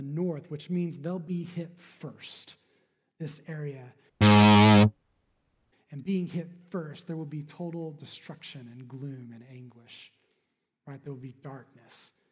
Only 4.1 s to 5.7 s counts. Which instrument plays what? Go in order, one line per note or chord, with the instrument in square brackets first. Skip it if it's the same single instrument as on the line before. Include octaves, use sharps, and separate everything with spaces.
[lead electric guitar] G#2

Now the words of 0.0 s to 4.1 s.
north, which means they'll be hit first, this area.